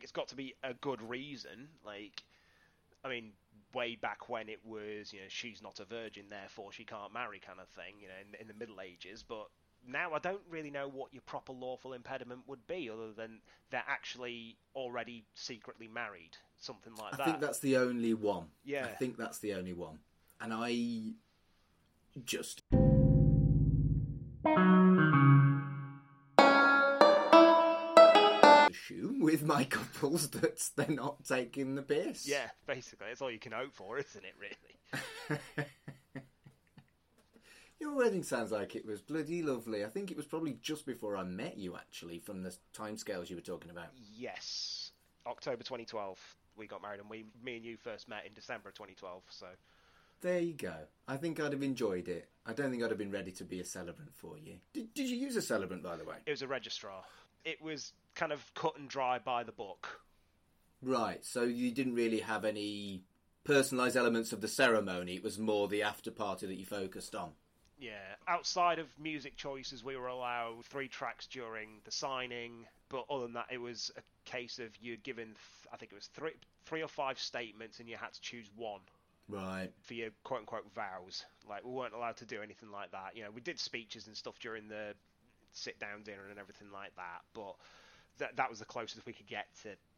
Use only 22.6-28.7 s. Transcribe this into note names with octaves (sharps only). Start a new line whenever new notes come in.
G#1 C#2 A#2 C4
D#4
F#3
D#3
C#3
C#4
D5
E4
E5
G#4
D4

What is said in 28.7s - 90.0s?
assume with my couples that they're not taking the piss. Yeah, basically, that's all you can hope for, isn't it? Really. Your wedding sounds like it was bloody lovely. I think it was probably just before I met you, actually, from the timescales you were talking about. Yes, October 2012 we got married, and we, me and you first met in December 2012. So there you go. I think I'd have enjoyed it. I don't think I'd have been ready to be a celebrant for you. Did, did you use a celebrant, by the way? It was a registrar. It was kind of cut and dry by the book. Right. So you didn't really have any personalised elements of the ceremony. It was more the after party that you focused on. Yeah, outside of music choices, we were allowed three tracks during the signing, but other than that, it was a case of you given, I think it was three, three or five statements, and you had to choose one. Right. For your quote unquote vows. Like, we weren't allowed to do anything like that. You know, we did speeches and stuff during the sit down dinner and everything like that, but that, that was the closest we could get to